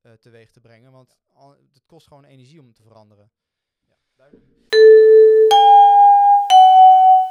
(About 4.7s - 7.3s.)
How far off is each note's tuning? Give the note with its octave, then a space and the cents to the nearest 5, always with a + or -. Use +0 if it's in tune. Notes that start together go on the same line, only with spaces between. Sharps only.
A4 -10
G#5 -45
F#5 +25